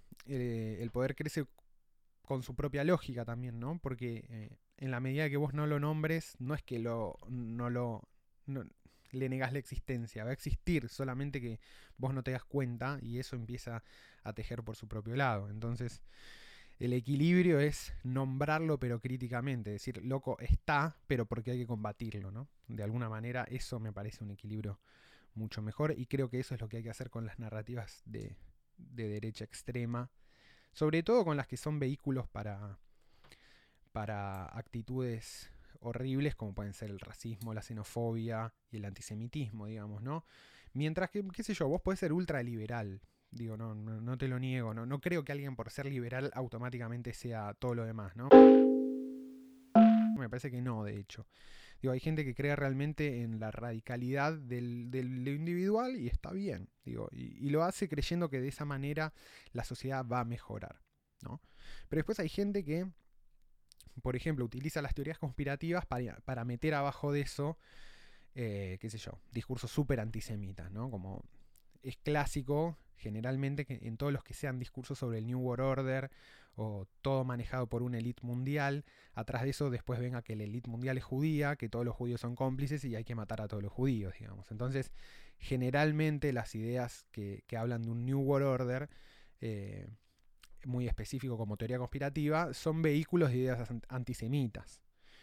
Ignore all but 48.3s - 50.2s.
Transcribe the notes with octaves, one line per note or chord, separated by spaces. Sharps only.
C4 D#4 G#4 A#4 C5
A3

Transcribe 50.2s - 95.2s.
Me parece que no, de hecho. Digo, hay gente que cree realmente en la radicalidad del, del individual y está bien, digo, y, lo hace creyendo que de esa manera la sociedad va a mejorar, ¿no? Pero después hay gente que, por ejemplo, utiliza las teorías conspirativas para, para meter abajo de eso, eh, qué sé yo, discursos súper antisemitas, ¿no? Como es clásico generalmente en todos los que sean discursos sobre el New World Order o todo manejado por una élite mundial, atrás de eso después venga que la élite mundial es judía, que todos los judíos son cómplices y hay que matar a todos los judíos, digamos. Entonces, generalmente las ideas que, hablan de un New World Order, eh, muy específico como teoría conspirativa, son vehículos de ideas antisemitas.